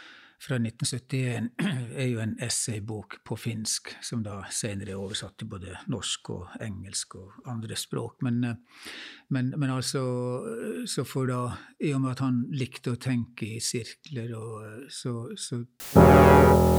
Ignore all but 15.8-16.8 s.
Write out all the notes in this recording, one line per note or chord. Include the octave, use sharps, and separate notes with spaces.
E1 G2 C#3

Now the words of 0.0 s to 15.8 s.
fra 1971 er jo en essaybok på finsk, som da senere er oversatt til både norsk og engelsk og andre språk. Men, men, men altså Så for da I og med at han likte å tenke i sirkler, og så, så,